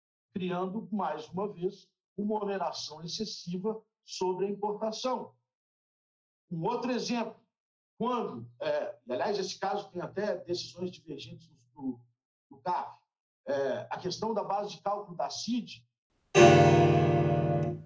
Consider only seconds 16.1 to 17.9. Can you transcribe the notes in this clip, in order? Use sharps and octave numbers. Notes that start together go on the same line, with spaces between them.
C#2 G2 A#2 D#3 G4